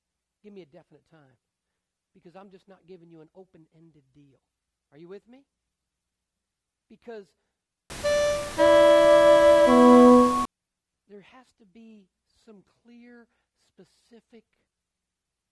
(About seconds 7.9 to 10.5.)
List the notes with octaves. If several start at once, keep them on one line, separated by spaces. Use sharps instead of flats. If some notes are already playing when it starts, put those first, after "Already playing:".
D5
E4 D5
B3 C#6